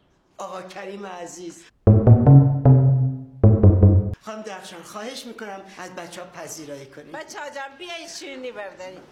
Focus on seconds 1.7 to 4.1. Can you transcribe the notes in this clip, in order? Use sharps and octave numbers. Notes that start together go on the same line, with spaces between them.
G#2
A#2
C#3
C3
G#2
G2
G2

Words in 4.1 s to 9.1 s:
خانم درخشان خواهش می‌کنم از بچه ها پذیرایی کنیم بچه ها جان بیاین شیرینی برداریم